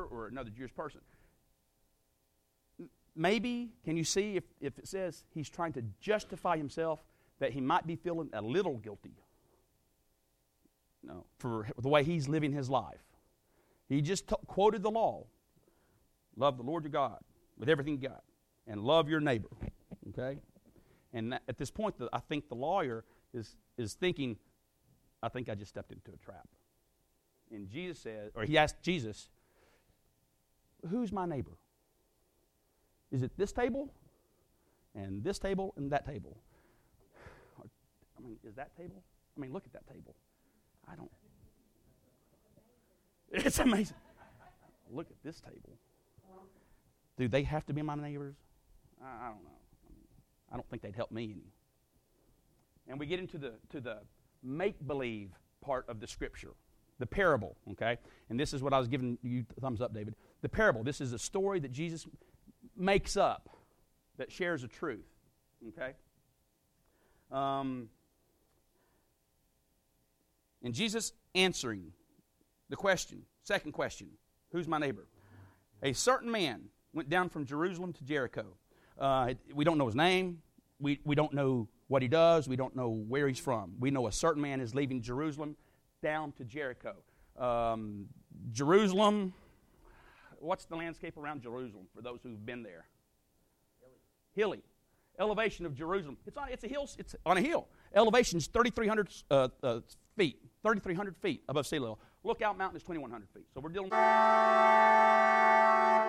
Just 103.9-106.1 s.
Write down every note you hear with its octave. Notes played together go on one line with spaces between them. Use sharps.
A3 F#4 G4 A4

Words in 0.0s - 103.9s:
or another Jewish person maybe, can you see if, if it says he's trying to justify himself that he might be feeling a little guilty? No, for the way he's living his life. He just t- quoted the law love the Lord your God with everything you got, and love your neighbor. Okay? And at this point, the, I think the lawyer is, is thinking, I think I just stepped into a trap. And Jesus said, or he asked Jesus, Who's my neighbor? Is it this table and this table and that table? I mean, is that table? I mean, look at that table. I don't. It's amazing. Look at this table. Do they have to be my neighbors? I, don't know. I, I don't think they'd help me any. And we get into the to the make believe part of the scripture, the parable. Okay, and this is what I was giving you thumbs up, David. The parable. This is a story that Jesus makes up, that shares a truth. Okay? Um, and Jesus answering the question, second question, who's my neighbor? A certain man went down from Jerusalem to Jericho. Uh, we don't know his name. We, we don't know what he does. We don't know where he's from. We know a certain man is leaving Jerusalem down to Jericho. Um, Jerusalem, what's the landscape around Jerusalem for those who've been there? Hilly. Hilly. elevation of Jerusalem. It's on, it's a hill, it's on a hill. Elevation is 3,300 uh, uh, feet, 3,300 feet above sea level. Lookout Mountain is 2,100 feet. So we're dealing